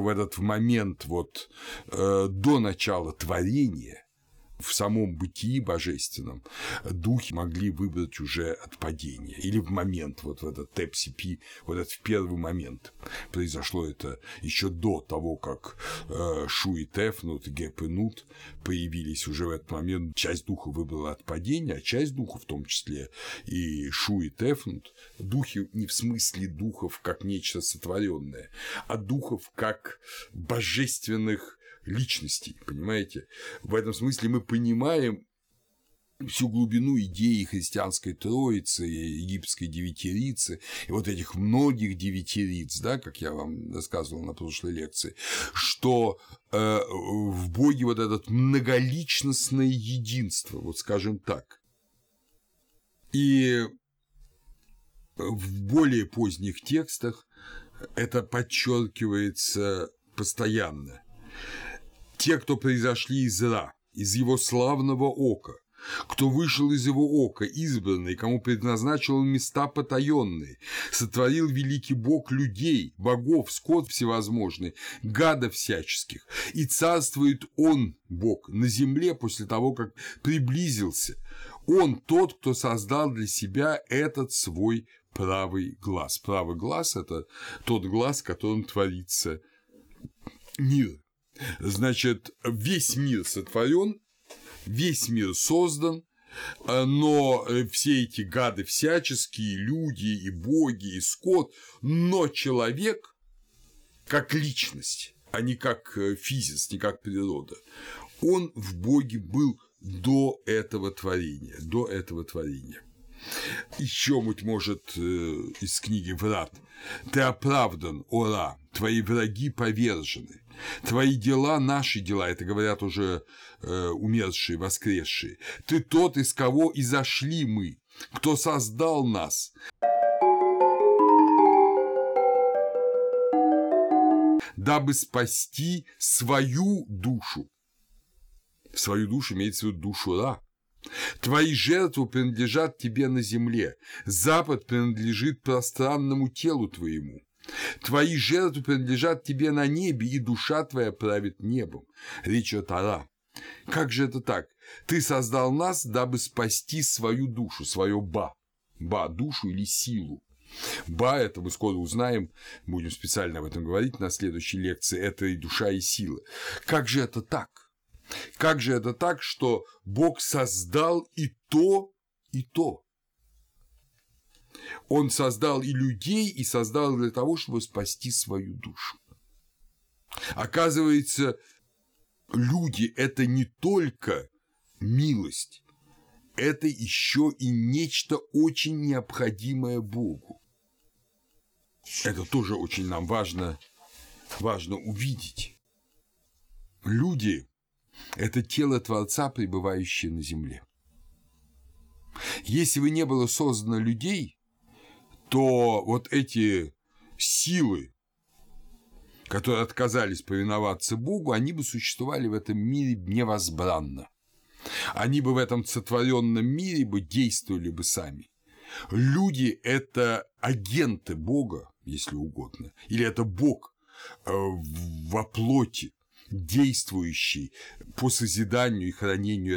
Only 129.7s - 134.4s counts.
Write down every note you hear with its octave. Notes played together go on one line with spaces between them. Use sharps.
D5 F5
D5
F#4 G#5
F#4
C5 A5
G#4
D#4 B5
A#5
D#4 A5
A#5
G4 G#5
G5
G4 G#5
C5
C5
B4 G5
B4
D5
B4
B4
B4
D#4 F#5
D5
F#4 E5
D#4 F#5
D#4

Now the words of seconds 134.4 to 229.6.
дабы спасти свою душу». Свою душу имеется в виду душу Ра. Твои жертвы принадлежат тебе на земле, Запад принадлежит пространному телу твоему. Твои жертвы принадлежат тебе на небе, и душа твоя правит небом. Речь о Тара. Как же это так? Ты создал нас, дабы спасти свою душу, свое ба. Ба– душу или силу. Ба– это мы скоро узнаем, будем специально об этом говорить на следующей лекции, это и душа, и сила. Как же это так? Как же это так, что Бог создал и то, и то? Он создал и людей, и создал для того, чтобы спасти свою душу. Оказывается, люди– это не только милость, это еще и нечто очень необходимое Богу. Это тоже очень нам важно, важно увидеть. Люди– это тело Творца, пребывающее на земле. Если бы не было создано людей, то вот эти силы, которые отказались повиноваться Богу, они бы существовали в этом мире невозбранно. Они бы в этом сотворенном мире бы действовали бы сами. Люди– это агенты Бога, если угодно, или это Бог э, во плоти, действующий по созиданию и хранению